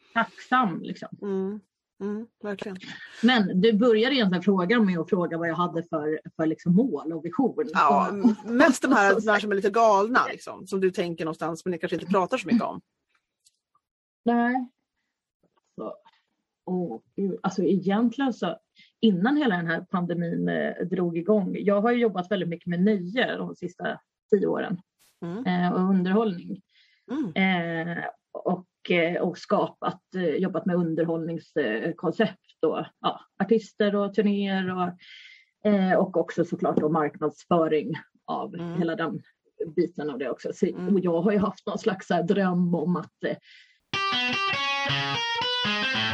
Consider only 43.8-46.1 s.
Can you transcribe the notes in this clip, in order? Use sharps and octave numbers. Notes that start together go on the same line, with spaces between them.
G4
B3
G4
C#4
C#3
A#4
B4
G#3
C4
A2